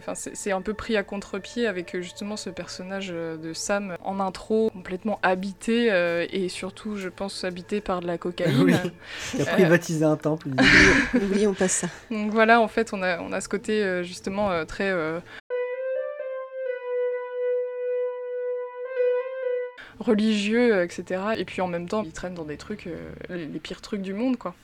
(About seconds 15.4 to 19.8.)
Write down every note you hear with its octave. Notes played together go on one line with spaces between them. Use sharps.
B4
C5
D5
C5
B4
B4
C5
B4
C5
B4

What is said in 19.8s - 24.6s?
religieux, etc. Et puis en même temps, il traîne dans des trucs, euh, les, les pires trucs du monde, quoi.